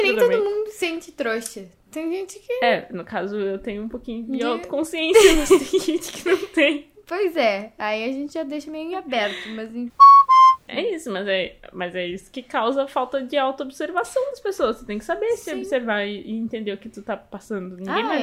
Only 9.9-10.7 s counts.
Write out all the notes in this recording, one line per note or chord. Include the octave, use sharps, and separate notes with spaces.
C#6
C6